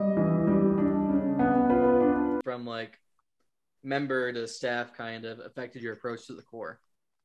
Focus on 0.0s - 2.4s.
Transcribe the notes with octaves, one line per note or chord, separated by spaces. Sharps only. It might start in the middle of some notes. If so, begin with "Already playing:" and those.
Already playing: G3 D#5
E3
G3
D4
C#3
B3
F4 B4
D4